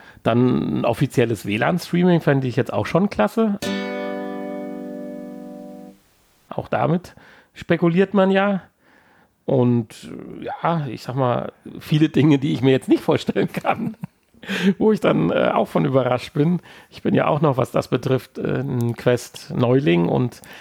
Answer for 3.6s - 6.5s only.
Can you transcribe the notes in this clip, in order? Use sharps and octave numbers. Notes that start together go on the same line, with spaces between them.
F3 G3 B3 D4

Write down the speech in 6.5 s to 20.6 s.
Auch damit spekuliert man ja. Und äh, ja, ich sag mal, viele Dinge, die ich mir jetzt nicht vorstellen kann, wo ich dann äh, auch von überrascht bin. Ich bin ja auch noch, was das betrifft, äh, ein Quest-Neuling und